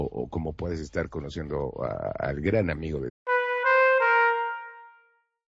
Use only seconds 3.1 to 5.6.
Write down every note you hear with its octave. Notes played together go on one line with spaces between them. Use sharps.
B4
C5
A#4